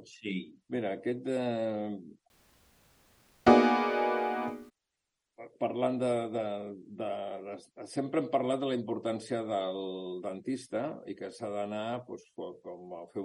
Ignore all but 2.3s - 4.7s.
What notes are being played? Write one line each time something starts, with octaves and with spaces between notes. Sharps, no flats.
A#3 B3 D#4 F#4 G#4 D5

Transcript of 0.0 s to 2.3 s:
Sí. Mira, aquest de...